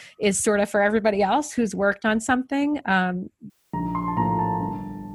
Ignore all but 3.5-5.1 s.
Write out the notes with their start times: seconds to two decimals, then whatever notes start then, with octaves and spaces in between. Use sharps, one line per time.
3.73 A#1 A#5
3.95 C6
4.08 A5
4.16 A2 F3 A#3 A#5
4.39 A5
4.59 G1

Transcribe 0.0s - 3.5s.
is sort of for everybody else who's worked on something um,